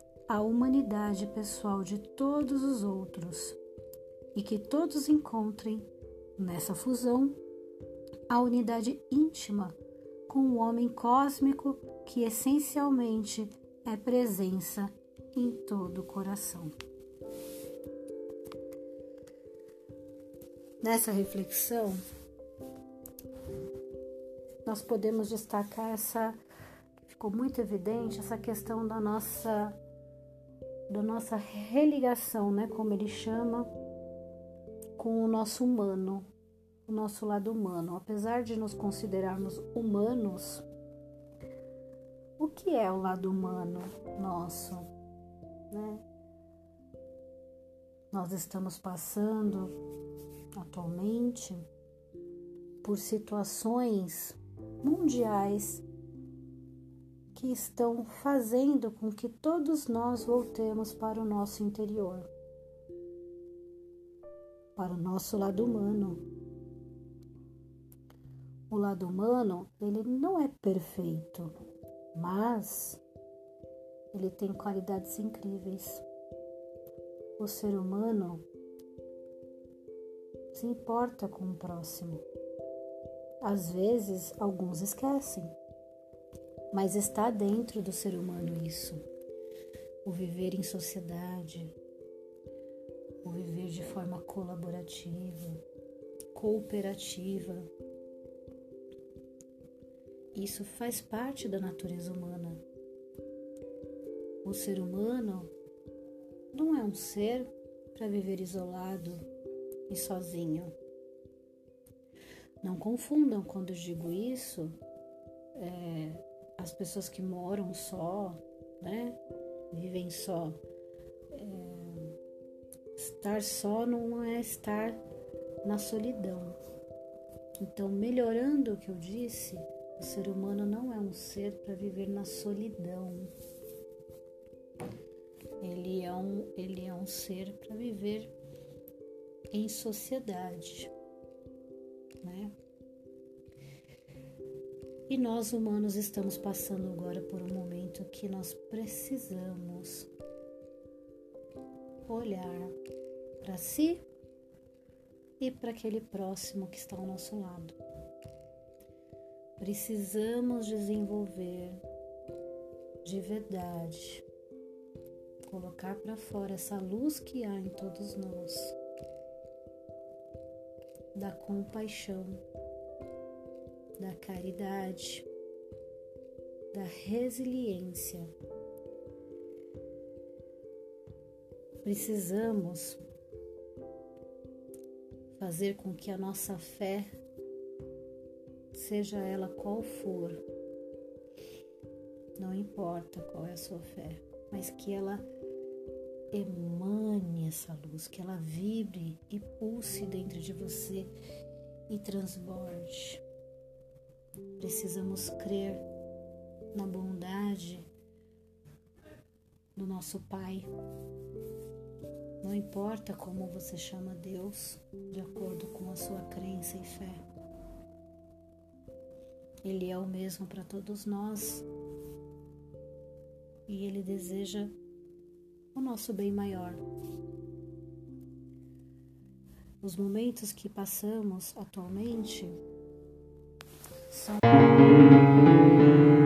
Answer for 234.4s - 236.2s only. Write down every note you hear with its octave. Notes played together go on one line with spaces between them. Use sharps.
A#2
C#3
A#2
C#3
D3
C#3
C#3
D3
E3
D3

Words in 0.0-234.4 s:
à humanidade pessoal de todos os outros e que todos encontrem nessa fusão a unidade íntima com o homem cósmico que essencialmente é presença em todo o coração. Nessa reflexão, nós podemos destacar essa ficou muito evidente essa questão da nossa da nossa religação, né, como ele chama, com o nosso humano, o nosso lado humano. Apesar de nos considerarmos humanos, o que é o lado humano nosso? Né? Nós estamos passando atualmente por situações mundiais que estão fazendo com que todos nós voltemos para o nosso interior, para o nosso lado humano. O lado humano, ele não é perfeito, mas ele tem qualidades incríveis. O ser humano se importa com o próximo. Às vezes, alguns esquecem, mas está dentro do ser humano isso. O viver em sociedade, o viver de forma colaborativa, cooperativa, isso faz parte da natureza humana. O ser humano não é um ser para viver isolado e sozinho. Não confundam quando eu digo isso, é, as pessoas que moram só, né, vivem só. É, estar só não é estar na solidão. Então, melhorando o que eu disse, o ser humano não é um ser para viver na solidão. Ele é um, ele é um ser para viver em sociedade, né? E nós humanos estamos passando agora por um momento que nós precisamos olhar para si e para aquele próximo que está ao nosso lado precisamos desenvolver de verdade, colocar para fora essa luz que há em todos nós, da compaixão, da caridade, da resiliência. Precisamos fazer com que a nossa fé, seja ela qual for, não importa qual é a sua fé, mas que ela emane essa luz, que ela vibre e pulse dentro de você e transborde. Precisamos crer na bondade do nosso Pai. Não importa como você chama Deus, de acordo com a sua crença e fé. Ele é o mesmo para todos nós e Ele deseja o nosso bem maior. Os momentos que passamos atualmente são